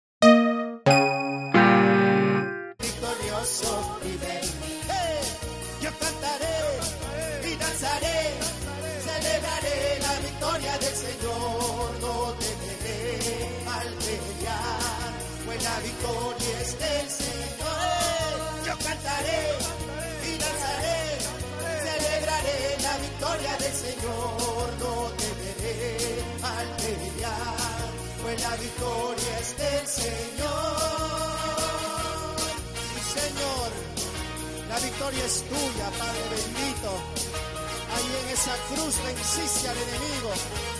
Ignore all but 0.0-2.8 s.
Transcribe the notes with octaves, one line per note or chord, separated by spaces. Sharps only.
A#3 D#5
C#3 C#5 G5 D#7
A#2 G3 F4 G4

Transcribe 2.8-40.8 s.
victorioso vive en mí. ¡Eh! Yo cantaré y danzaré. Celebraré la victoria del Señor. No temeré al pelear. Pues la victoria es del Señor. ¡Eh! Yo cantaré la victoria es del Señor. Sí, Señor. La victoria es tuya, Padre bendito. Ahí en esa cruz venciste al enemigo.